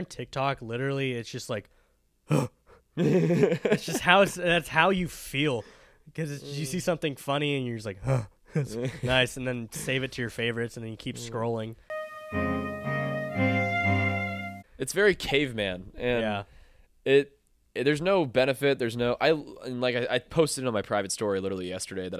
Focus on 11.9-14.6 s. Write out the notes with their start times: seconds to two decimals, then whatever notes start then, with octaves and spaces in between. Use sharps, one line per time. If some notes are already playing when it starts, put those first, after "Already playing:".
Already playing: D#5
12.33 F2 C#3 G#3 C4 D#5
12.83 C#3 G3 A#3 D#5
13.34 G#2 G3 C4 F5
13.84 G2 G3 C4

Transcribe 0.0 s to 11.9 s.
on TikTok, literally, it's just like, it's just how it's that's how you feel because you see something funny and you're just like, huh, nice, and then save it to your favorites, and then you keep scrolling.